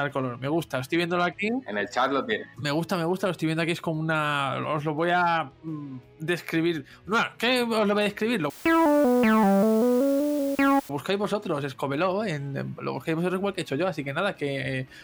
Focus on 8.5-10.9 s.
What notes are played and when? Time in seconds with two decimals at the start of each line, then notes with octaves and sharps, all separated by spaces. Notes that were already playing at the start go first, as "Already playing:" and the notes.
8.66 E4
8.86 D4
9.04 B3
9.23 A3
9.43 G3
9.62 A3
9.82 B3
10.00 C#4
10.20 D4
10.39 C#4
10.59 C#4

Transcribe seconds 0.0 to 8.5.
el color, me gusta. Estoy viéndolo aquí. En el chat lo tiene. Me gusta, me gusta, lo estoy viendo aquí. Es como una. Os lo voy a mm, describir. No, ¿qué os lo voy a describir? Lo